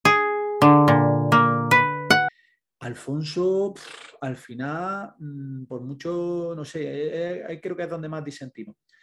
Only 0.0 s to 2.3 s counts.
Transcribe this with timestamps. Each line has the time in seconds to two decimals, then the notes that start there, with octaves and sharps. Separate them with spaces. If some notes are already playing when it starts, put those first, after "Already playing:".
0.05 G#4
0.62 D3
0.88 A#2
1.32 A#3
1.71 B4
2.10 F#5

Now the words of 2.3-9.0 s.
Alfonso, al final, mm, por mucho, no sé, eh, eh, creo que es donde más disentimos.